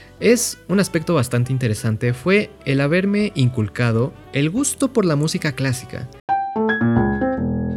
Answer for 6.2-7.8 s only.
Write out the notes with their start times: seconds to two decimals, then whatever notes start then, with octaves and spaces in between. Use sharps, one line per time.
6.29 G5
6.56 A3
6.69 G#6
6.81 A#2
6.96 C#2
7.21 C4
7.37 E1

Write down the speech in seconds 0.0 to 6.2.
es un aspecto bastante interesante, fue el haberme inculcado el gusto por la música clásica,